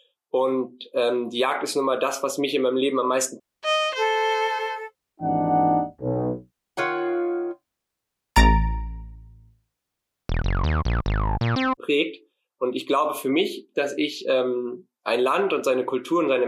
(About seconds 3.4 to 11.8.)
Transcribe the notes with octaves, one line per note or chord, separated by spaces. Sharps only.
D#5
A4 C5
G#1 D#2 E3 D4 D#4 F#5
B1
D#3 F4 C#5 F#5
A1 A#5 A6 D7
E1
F#1
D#2
A#1
G#1
A#2
C4